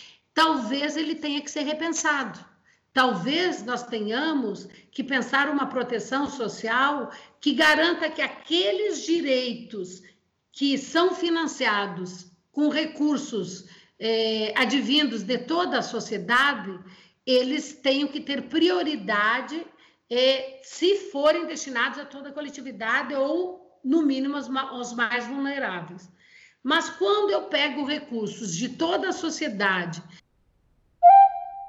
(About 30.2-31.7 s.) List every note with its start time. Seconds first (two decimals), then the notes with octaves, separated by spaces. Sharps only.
31.02 F5
31.09 G5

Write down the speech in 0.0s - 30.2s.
talvez ele tenha que ser repensado. Talvez nós tenhamos que pensar uma proteção social que garanta que aqueles direitos que são financiados com recursos eh, advindos de toda a sociedade, eles tenham que ter prioridade eh, se forem destinados a toda a coletividade ou, no mínimo, os, os mais vulneráveis. Mas quando eu pego recursos de toda a sociedade